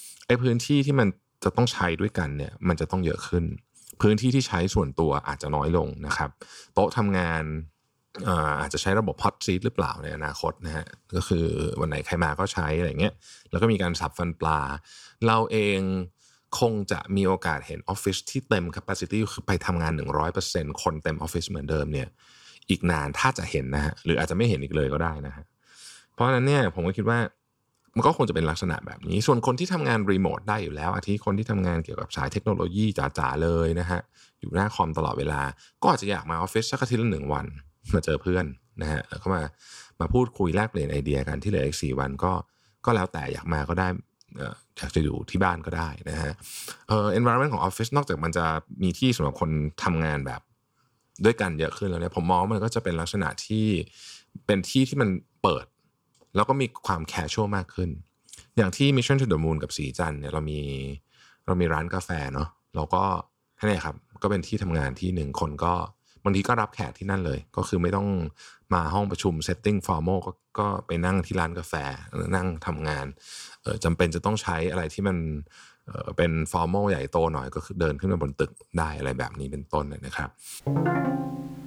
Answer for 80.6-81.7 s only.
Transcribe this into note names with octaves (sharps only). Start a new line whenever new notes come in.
C#3
E3
F4
C#4
C4